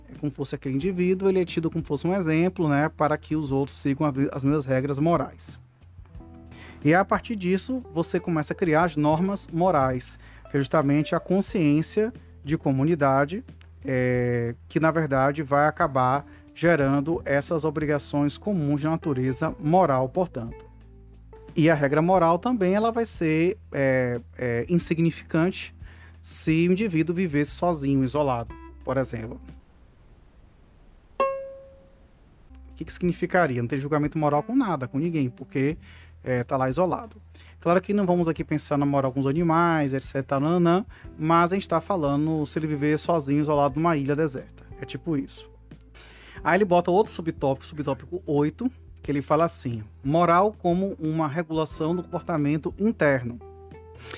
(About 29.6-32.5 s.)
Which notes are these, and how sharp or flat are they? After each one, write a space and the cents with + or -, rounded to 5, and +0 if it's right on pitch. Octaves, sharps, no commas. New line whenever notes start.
C#5 -40